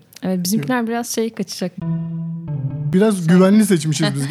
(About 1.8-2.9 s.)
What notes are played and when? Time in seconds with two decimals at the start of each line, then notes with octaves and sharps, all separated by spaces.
1.82 E3
2.48 D3
2.56 C3
2.70 D3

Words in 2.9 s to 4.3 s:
Biraz Sanki. güvenli seçmişiz biz.